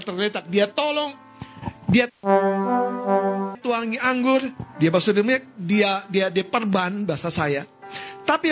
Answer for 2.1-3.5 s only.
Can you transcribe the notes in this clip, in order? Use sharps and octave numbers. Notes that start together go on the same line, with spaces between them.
G3
B3
G3